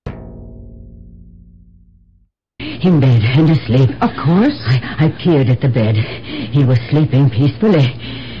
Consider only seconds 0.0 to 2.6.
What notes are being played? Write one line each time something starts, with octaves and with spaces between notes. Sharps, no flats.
F1 A#1 F#2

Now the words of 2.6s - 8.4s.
in bed and asleep. Of course. I, I peered at the bed. He was sleeping peacefully.